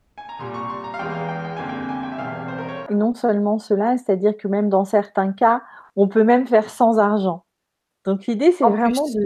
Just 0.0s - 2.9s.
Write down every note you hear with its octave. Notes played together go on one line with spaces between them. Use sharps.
G#5
A#5
C2 A#2 G3 C6
C#6
C6
A#5
F5
E2 E3 G#3 G5
F5
G5
G5
G1 F2 C3 G3 A#3 G#5
G5
G#5
G5
E5
E1 E2 C3 G3 F5
C5
A#4
C#5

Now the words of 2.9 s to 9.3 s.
Et non seulement cela, c'est-à-dire que même dans certains cas, on peut même faire sans argent. Donc l'idée, c'est vraiment